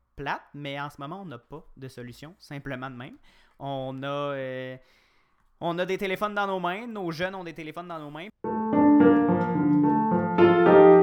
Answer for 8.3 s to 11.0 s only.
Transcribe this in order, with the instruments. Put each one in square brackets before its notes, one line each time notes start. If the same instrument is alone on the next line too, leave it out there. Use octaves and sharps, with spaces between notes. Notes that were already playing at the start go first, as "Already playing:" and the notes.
[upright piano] A3
D4
A#3
F3
D3
A3
F3
[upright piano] F3 [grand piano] F4 A4
[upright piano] F3 [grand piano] D#4 G4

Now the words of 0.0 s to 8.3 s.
plate, mais en ce moment, on n'a pas de solution, simplement de même. On a, euh, on a des téléphones dans nos mains, nos jeunes ont des téléphones dans nos mains,